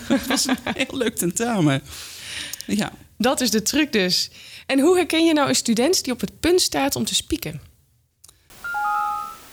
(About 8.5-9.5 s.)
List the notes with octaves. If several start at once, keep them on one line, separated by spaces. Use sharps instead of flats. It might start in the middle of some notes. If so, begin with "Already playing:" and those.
F6
G#5
D#6
E6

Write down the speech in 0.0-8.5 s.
Het was een heel leuk tentamen. Ja. Dat is de truc dus. En hoe herken je nou een student die op het punt staat om te spieken?